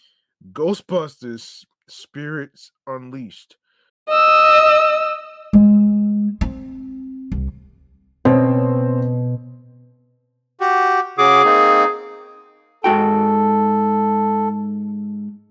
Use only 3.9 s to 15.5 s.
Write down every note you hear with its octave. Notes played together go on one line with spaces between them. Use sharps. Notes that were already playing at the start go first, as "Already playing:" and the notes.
D#5 E6
G#3
C4
C2
B2 C4 C#4
F#4 G4
C#3 F#4 G#4 D6
A#3 C4 D#4
G#2 F#4 A4 G5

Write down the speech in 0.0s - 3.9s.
Ghostbusters Spirits Unleashed